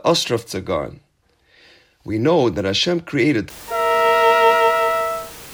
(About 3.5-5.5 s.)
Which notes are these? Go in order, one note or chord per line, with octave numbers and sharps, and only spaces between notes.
A#4 E5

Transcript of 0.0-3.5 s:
Ostrovtzer Gaon. We know that Hashem created